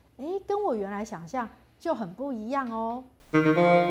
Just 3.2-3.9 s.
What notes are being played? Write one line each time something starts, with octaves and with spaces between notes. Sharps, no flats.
D#3
D#3
F3